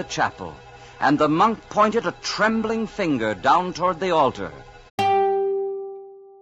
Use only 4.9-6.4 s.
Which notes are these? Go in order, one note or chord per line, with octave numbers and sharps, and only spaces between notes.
G4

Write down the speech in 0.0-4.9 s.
chapel. And the monk pointed a trembling finger down toward the altar.